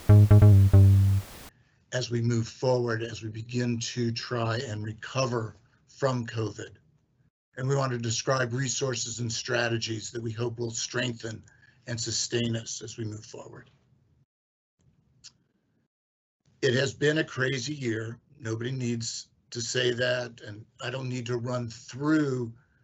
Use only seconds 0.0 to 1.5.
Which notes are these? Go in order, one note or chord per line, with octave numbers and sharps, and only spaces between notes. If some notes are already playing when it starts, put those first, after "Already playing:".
G#2
G#2
G#2
G2
G2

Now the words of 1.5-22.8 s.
as we move forward, as we begin to try and recover from COVID. And we want to describe resources and strategies that we hope will strengthen and sustain us as we move forward. It has been a crazy year. Nobody needs to say that, and I don't need to run through